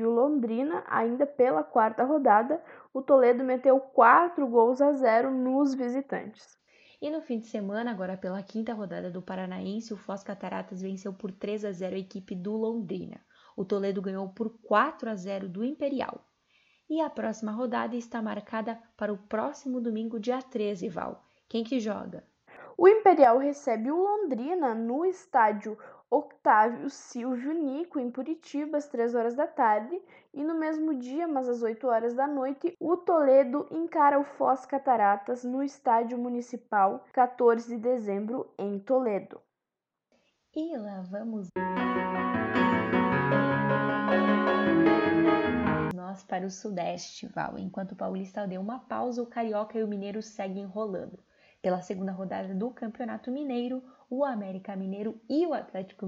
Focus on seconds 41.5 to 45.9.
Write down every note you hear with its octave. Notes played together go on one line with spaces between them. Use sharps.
F#3
B3 F#4
F#3
B3 F#4
A2
F#3 B3 F#4
A2
F#3 B3 F#4
C#3
G#3 C#4
C#3
G#3 C#4
G#3
C#4 F#4 C#5
G#3
C#4 F#4 C#5
E3
A3 D#4 G#4
E3
A3 D#4 G#4
E2
D#3 G#3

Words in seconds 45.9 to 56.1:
nós para o Sudeste, Val. Enquanto o Paulista deu uma pausa, o Carioca e o Mineiro seguem rolando. Pela segunda rodada do Campeonato Mineiro, o América Mineiro e o Atlético